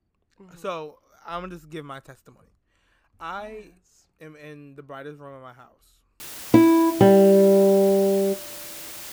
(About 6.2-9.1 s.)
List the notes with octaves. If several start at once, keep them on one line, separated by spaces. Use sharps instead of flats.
E4
G3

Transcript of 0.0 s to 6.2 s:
So I'm gonna just give my testimony. I am in the brightest room of my house.